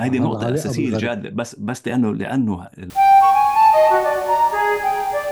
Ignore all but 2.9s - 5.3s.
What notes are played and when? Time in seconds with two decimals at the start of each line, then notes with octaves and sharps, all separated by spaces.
2.95 G5
3.21 C#6
3.34 G#5
3.54 A5
3.72 D#5
3.91 F#4
4.03 D5
4.27 A#5
4.52 G#4
4.83 G5
5.13 D5